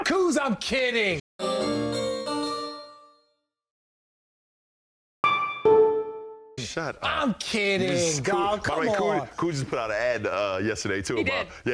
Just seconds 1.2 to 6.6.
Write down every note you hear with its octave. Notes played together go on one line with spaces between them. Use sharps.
F#3 G#3 C4 G4 D5
D2 A#2 F5 C#6
A#4 C5 C#6
D4 A#4
A#4 D5
D6
A4